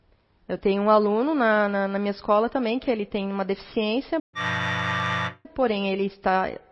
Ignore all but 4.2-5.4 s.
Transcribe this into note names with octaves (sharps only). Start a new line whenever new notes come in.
G2 B2 F3 D6 A#6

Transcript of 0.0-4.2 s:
Eu tenho um aluno na, na, na minha escola também que ele tem uma deficiência,